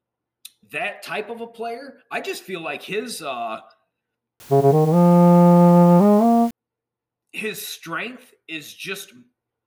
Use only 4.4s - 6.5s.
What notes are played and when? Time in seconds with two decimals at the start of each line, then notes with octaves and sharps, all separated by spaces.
4.51 C#3
4.62 C#3
4.72 D#3
4.86 D#3
4.94 F3
6.00 G#3
6.22 A#3